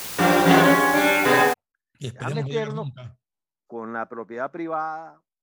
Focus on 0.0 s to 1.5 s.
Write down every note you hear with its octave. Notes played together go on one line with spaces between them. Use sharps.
F#2 F3 G3
F2 F3 G#3
C#4
G3 D4
B2 B3 G#4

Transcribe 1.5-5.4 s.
a meternos con la propiedad privada